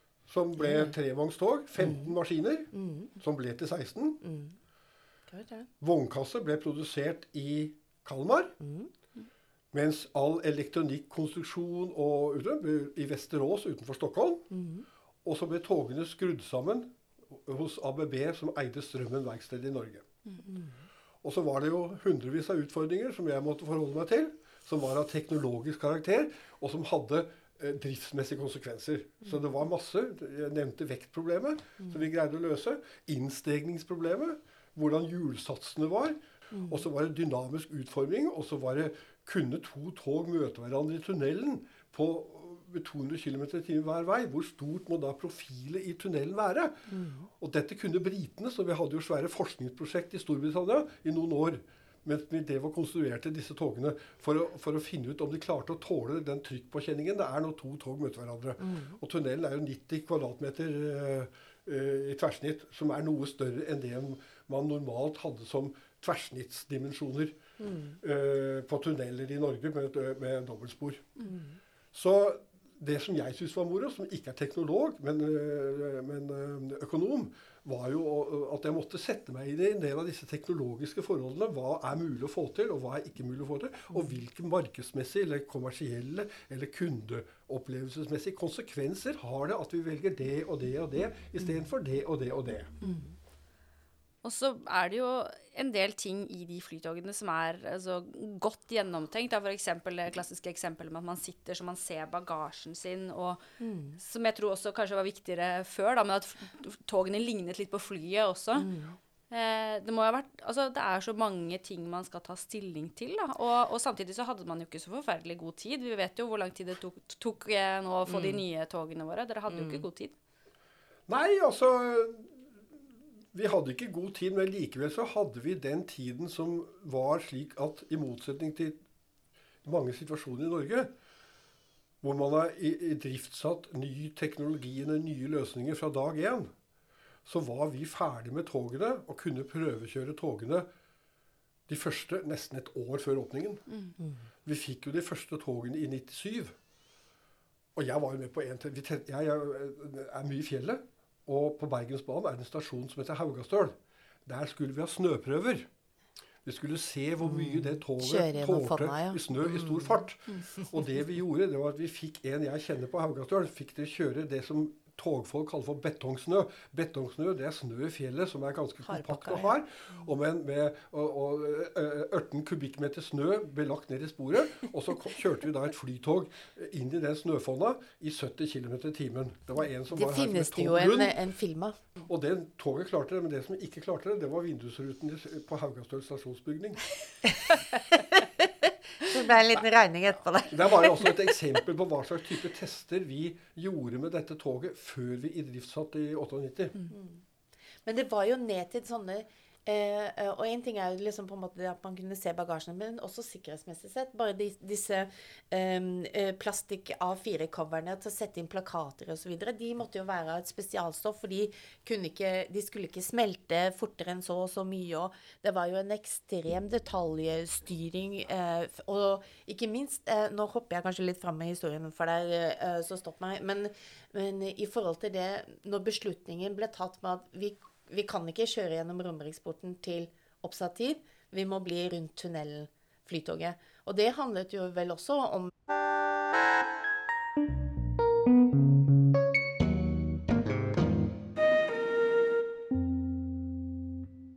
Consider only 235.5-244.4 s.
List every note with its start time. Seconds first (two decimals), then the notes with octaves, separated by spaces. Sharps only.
235.69 D4 G4
236.33 E4 A4 C5 F#5 G#5 A#5
236.84 G#6
237.09 A#5
237.37 D4
237.49 C2
237.77 A#1
237.99 A#4
238.26 B3
238.53 C#3
238.88 C#3
239.14 C#5
239.34 C#7
239.60 D#2 F#3
240.28 G#1 D2 A#3
240.46 G#2 C3
240.77 E2 G#2 D#3 F3
241.38 D#5
241.72 A#4
242.71 F2 C4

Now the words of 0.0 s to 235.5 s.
som ble trevognstog. 15 maskiner, som ble til 16. Skal vi ta den? Vognkasse ble produsert i Kalmar. Mens all elektronikkonstruksjon og i Vesterås utenfor Stockholm. Og så ble togene skrudd sammen hos ABB, som eide Strømmen verksted i Norge. Og så var det jo hundrevis av utfordringer som jeg måtte forholde meg til. Som var av teknologisk karakter, og som hadde driftsmessige konsekvenser. Så det var masse. Jeg nevnte vektproblemet, som vi greide å løse. Innstegningsproblemet. Hvordan hjulsatsene var. Og så var det dynamisk utforming. Og så var det kunne to tog møte hverandre i tunnelen på 200 km i timen hver vei. Hvor stort må da profilet i tunnelen være? Og dette kunne britene, så vi hadde jo svære forskningsprosjekt i Storbritannia i noen år. Mens vi drev og konstruerte disse togene for å, for å finne ut om de klarte å tåle den trykkpåkjenningen det er når to tog møter hverandre. Og tunnelen er jo 90 kvadratmeter eh, eh, i tverrsnitt, som er noe større enn det man normalt hadde som tverrsnittsdimensjoner eh, på tunneler i Norge med, med dobbeltspor. Så det som jeg syns var moro, som ikke er teknolog, men, øh, men øh, økonom, var jo at jeg måtte sette meg i en del av disse teknologiske forholdene. Hva er mulig å få til, og hva er ikke mulig å få til? Og hvilke markedsmessige, eller kommersielle, eller kundeopplevelsesmessige konsekvenser har det at vi velger det og det og det istedenfor det og det og det. Og så er det jo en del ting i de flytogene som er altså, godt gjennomtenkt. F.eks. Det klassiske eksempelet med at man sitter så man ser bagasjen sin, og som jeg tror også kanskje var viktigere før, da, med at togene lignet litt på flyet også. Eh, det må ha vært Altså, det er så mange ting man skal ta stilling til, da. Og, og samtidig så hadde man jo ikke så forferdelig god tid. Vi vet jo hvor lang tid det tok, tok eh, nå å få de nye togene våre. Dere hadde jo ikke god tid. Nei, altså Vi hadde ikke god tid, men likevel så hadde vi den tiden som var slik at i motsetning til mange situasjoner i Norge, hvor man har i- i driftsatt ny teknologi eller nye løsninger fra dag én, så var vi ferdig med togene og kunne prøvekjøre togene de første nesten et år før åpningen. Vi fikk jo de første togene i 97. Og jeg var jo med på en til. vi ten- Jeg er mye i fjellet. Og på Bergensbanen er det en stasjon som heter Haugastøl. Der skulle vi ha snøprøver. Vi skulle se hvor mye det Kjøre toget tålte ja. i snø i stor fart. Og det vi gjorde, det var at vi fikk en jeg kjenner på Haugastøl, fikk til å kjøre det som togfolk kaller for betongsnø. Betongsnø det er snø i fjellet som er ganske kompakt og hard. Og med, med og, og, ø, 18 kubikkmeter snø ble lagt ned i sporet. Og så kjørte vi da et flytog inn i den snøfonna i 70 km i timen. Det var en som Det var her finnes det jo en, en film av. Og det toget klarte det, men det som ikke klarte det, det var vindusruten på Haugastøl stasjonsbygning. Det ble en liten regning etterpå der. Det var jo også et eksempel på hva slags type tester vi gjorde med dette toget før vi idriftsatte i 98. Men det var jo ned til sånne eh, eh, Og én ting er jo liksom på en måte at man kunne se bagasjen, men også sikkerhetsmessig sett. Bare de, disse eh, eh, plastikk A4-coverne til å sette inn plakater osv. De måtte jo være et spesialstoff, for de, ikke, de skulle ikke smelte fortere enn så og så mye. Og det var jo en ekstrem detaljstyring. Eh, og ikke minst eh, Nå hopper jeg kanskje litt fram med historien, for deg, eh, så stopp meg. Men, men i forhold til det, når beslutningen ble tatt med at vi vi kan ikke kjøre gjennom Romeriksporten til oppsatt tid. Vi må bli rundt tunnelen, Flytoget. Og det handlet jo vel også om